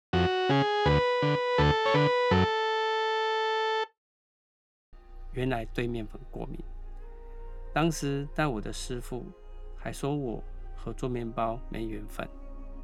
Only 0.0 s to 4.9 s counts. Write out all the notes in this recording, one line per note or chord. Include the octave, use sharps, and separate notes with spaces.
F2 F#4
C#3 G#4
D2 B4
D3
D2 A4
C#5
D3 B4
F#2 A4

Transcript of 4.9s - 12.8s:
原来对面粉过敏。当时带我的师傅还说我和做面包没缘分，